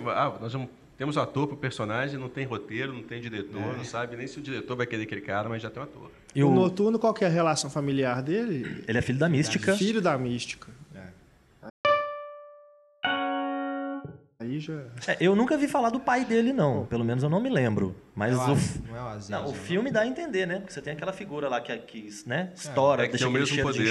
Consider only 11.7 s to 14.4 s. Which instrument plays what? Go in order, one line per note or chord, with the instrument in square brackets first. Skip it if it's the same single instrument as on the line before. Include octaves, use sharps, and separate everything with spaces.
[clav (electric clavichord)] D5
[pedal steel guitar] C#4 A#4 F#5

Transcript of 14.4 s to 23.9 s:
Aí já... É, eu nunca vi falar do pai dele, não. Pelo menos eu não me lembro. Mas é o, não é o Aziz, não, o né? filme dá a entender, né? Porque você tem aquela figura lá que, que né, estoura, É que deixa o mesmo de poder, né?